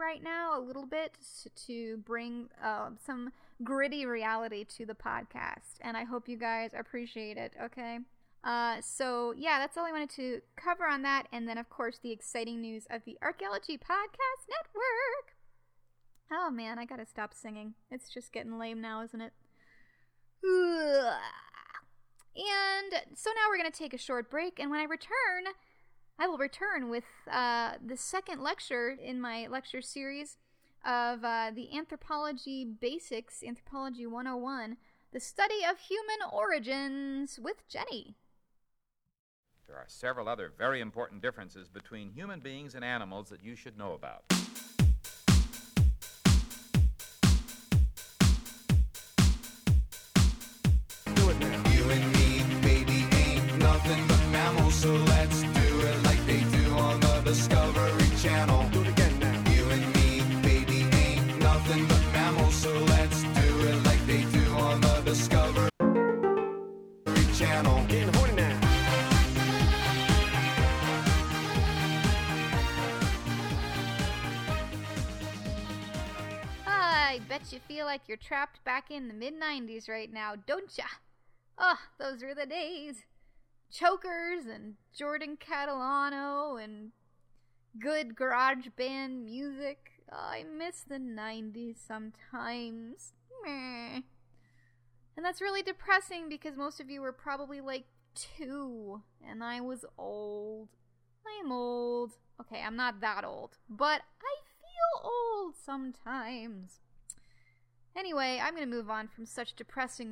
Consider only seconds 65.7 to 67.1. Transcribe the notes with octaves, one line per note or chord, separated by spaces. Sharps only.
F3 A3 C#4 C5
A#4
A4
G4
A4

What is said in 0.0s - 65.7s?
right now a little bit to, to bring uh, some gritty reality to the podcast. And I hope you guys appreciate it, okay? Uh, so yeah, that's all I wanted to cover on that, and then of course the exciting news of the Archaeology Podcast Network. Oh man, I gotta stop singing. It's just getting lame now, isn't it? And so now we're gonna take a short break, and when I return, I will return with uh, the second lecture in my lecture series of uh, the Anthropology Basics, Anthropology 101, the study of human origins with Jenny. There are several other very important differences between human beings and animals that you should know about. Do it now. You and me, baby, ain't nothing but mammals, so let's